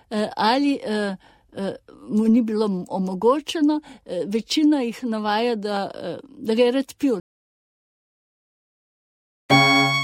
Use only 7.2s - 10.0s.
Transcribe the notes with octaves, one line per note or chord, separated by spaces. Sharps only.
C#3 G5 C#6